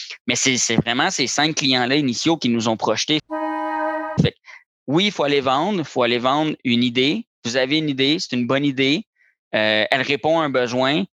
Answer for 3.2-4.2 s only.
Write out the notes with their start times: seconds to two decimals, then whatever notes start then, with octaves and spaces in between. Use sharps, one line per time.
3.29 D#4 G#5 B5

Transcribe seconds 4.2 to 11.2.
Fait oui, il faut aller vendre, il faut aller vendre une idée. Vous avez une idée, c'est une bonne idée. Euh, elle répond à un besoin.